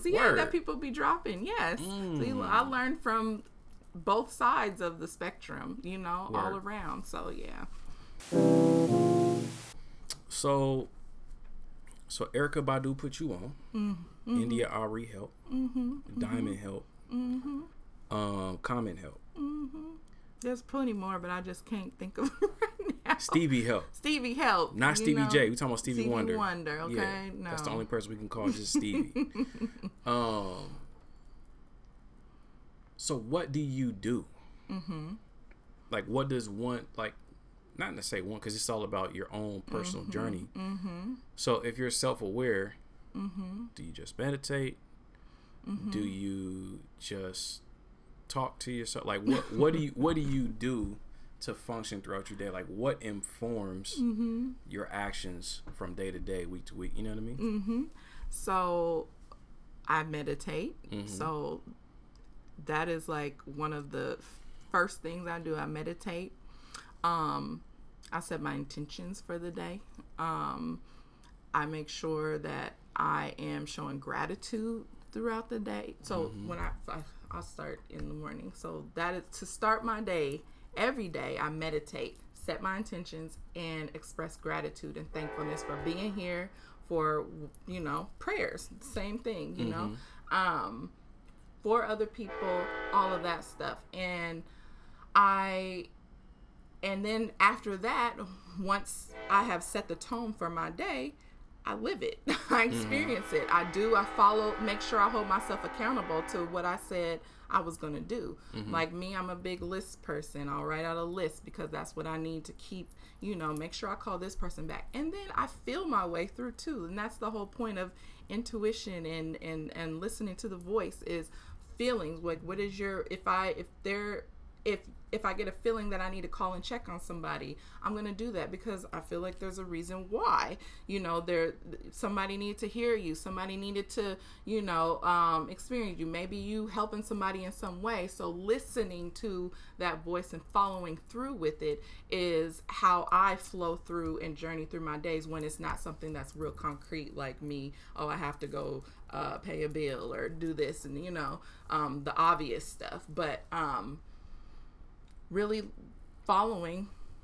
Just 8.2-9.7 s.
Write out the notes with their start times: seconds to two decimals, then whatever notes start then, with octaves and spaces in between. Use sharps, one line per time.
8.33 C3 E3 G3 C#4
8.88 A#2 C#3 E3 F4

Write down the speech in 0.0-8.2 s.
Yeah, Word. Mm. that people be dropping. Yes, So you- I learned from both sides of the spectrum. You know, all around. So yeah.